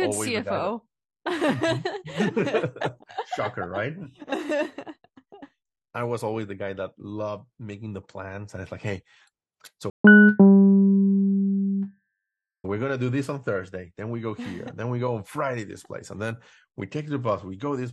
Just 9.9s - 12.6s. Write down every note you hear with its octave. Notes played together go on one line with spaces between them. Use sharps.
G#3 F#6
G3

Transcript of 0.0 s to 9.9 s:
a good CFO. Shocker, right? I was always the guy that loved making the plans, and it's like, hey, so